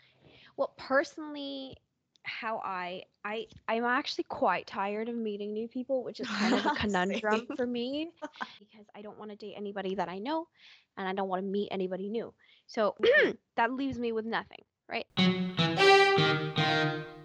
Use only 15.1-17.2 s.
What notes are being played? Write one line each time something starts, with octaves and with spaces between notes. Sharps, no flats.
F#3
E3
G4
D#3
D#3 F4